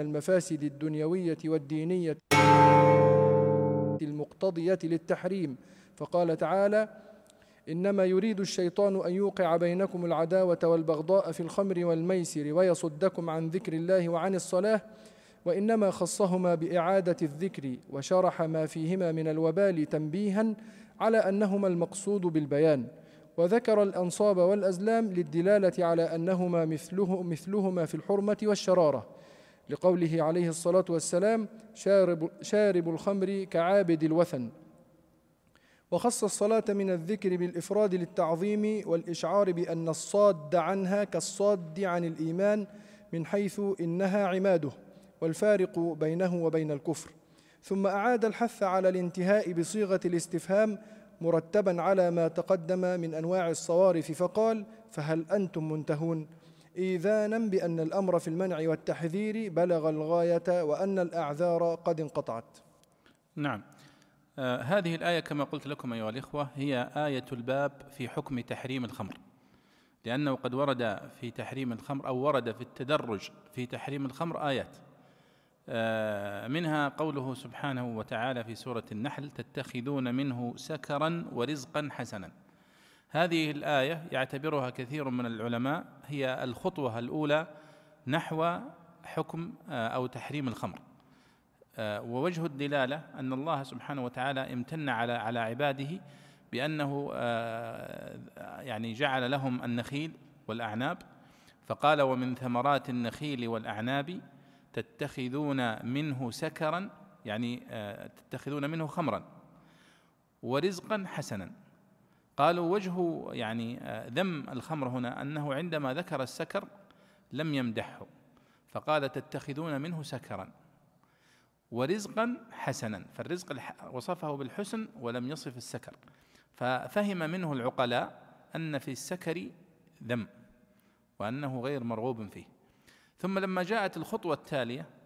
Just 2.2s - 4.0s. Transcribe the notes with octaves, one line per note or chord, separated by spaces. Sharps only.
G#2 D3 F3 A4 C5